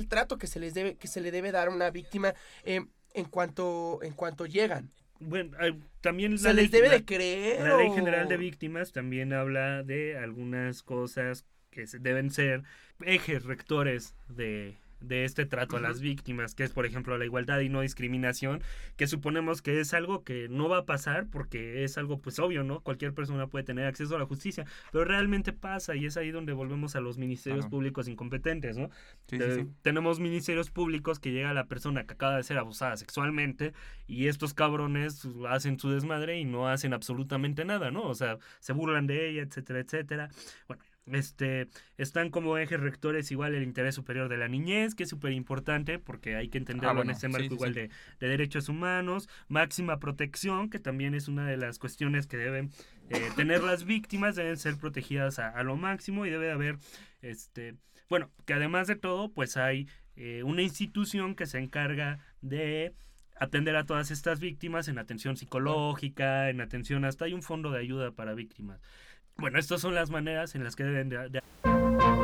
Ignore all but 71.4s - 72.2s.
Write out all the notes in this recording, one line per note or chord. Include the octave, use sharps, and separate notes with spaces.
A#1 A#2 A#3 C5
A#1 A#2 A#3 C5